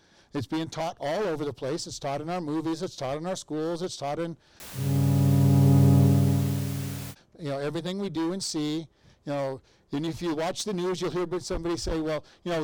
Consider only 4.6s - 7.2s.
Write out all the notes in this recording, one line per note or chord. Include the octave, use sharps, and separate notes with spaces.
G2 C#3